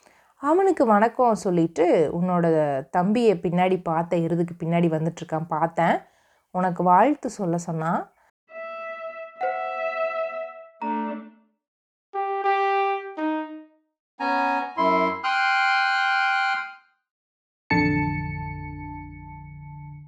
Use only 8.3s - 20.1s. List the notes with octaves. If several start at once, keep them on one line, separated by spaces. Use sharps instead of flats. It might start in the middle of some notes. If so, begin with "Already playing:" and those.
E5
C5 E5 F#5
A3 D4 A#5
G4
G4
D#4
B3 C#4 G#5 A#5
F#2 E4 C6
G5 C6 D#6 F6 F#6
A1 F2 D3 A5 C#7